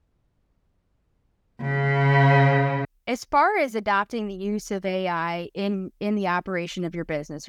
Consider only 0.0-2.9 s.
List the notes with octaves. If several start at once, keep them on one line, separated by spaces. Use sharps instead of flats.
C#3